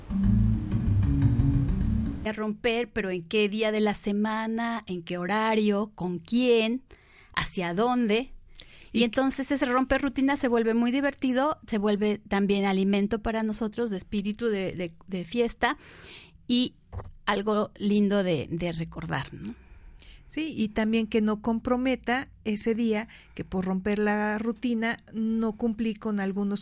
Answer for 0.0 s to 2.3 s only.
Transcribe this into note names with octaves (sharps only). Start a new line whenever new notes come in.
G3
A1
D#4
A#1
G2
C#2
A#2
C#3
E3
G3
D1
D4